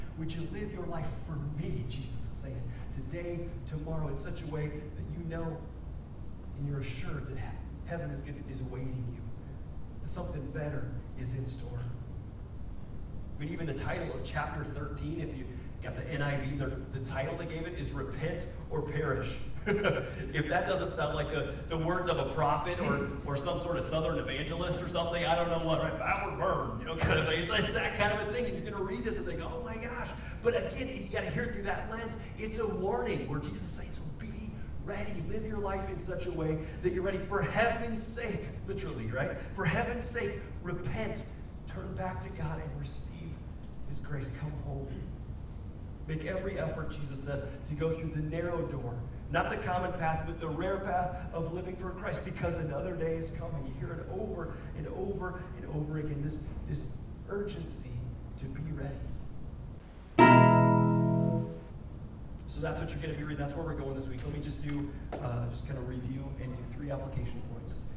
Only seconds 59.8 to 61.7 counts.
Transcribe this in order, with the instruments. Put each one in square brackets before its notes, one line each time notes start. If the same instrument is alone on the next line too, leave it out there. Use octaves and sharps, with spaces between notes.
[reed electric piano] B2 A#5 F6 [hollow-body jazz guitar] E3 G#3 E4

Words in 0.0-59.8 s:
Would you live your life for me? Jesus today, tomorrow, in such a way that you know and you're assured that heaven is, is awaiting you. Something better is in store. I mean, even the title of chapter 13, if you got the NIV, the, the title they gave it is Repent or Perish. if that doesn't sound like the, the words of a prophet or, or some sort of southern evangelist or something, I don't know what, right? Backward burn, you know, kind of thing. It's, it's that kind of a thing. And you're going to read this and think, oh my gosh. But again, you got to hear through that lens. It's a warning where Jesus says, be ready. Live your life in such a way that you're ready for heaven's sake, literally, right? For heaven's sake, repent, turn back to God, and receive His grace. Come home. Make every effort, Jesus said, to go through the narrow door not the common path, but the rare path of living for Christ because another day is coming. You hear it over and over and over again this, this urgency to be ready.